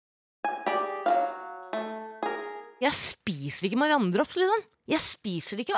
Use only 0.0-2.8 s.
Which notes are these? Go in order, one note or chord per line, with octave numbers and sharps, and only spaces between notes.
G#5
G4 G#4 D5
F#3 F4 F5
A3
G#4 A#4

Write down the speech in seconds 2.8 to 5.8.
Jeg spiser ikke Marianne-drops, liksom. Jeg spiser det ikke.